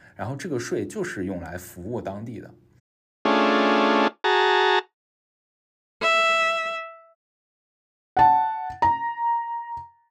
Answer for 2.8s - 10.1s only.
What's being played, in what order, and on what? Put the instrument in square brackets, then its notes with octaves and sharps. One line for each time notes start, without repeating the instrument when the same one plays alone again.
[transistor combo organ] A3 C#4 D4 F4 G#4
F#4 G#4 A5 A#5
[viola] E5
[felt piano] F#5 A5
A#5